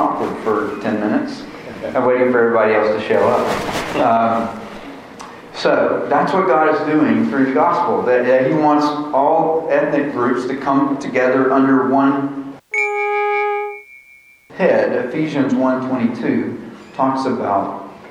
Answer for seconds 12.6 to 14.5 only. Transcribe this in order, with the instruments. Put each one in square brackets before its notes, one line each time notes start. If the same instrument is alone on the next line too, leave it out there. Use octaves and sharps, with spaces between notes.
[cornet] G#4 [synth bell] C#7 D7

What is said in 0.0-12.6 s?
awkward for 10 minutes and waiting for everybody else to show up. Um, so that's what God is doing through the gospel. That, that He wants all ethnic groups to come together under one